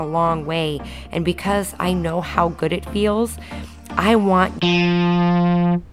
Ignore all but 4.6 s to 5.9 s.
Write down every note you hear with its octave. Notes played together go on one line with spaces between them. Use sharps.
F3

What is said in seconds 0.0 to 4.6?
long way. And because I know how good it feels, I want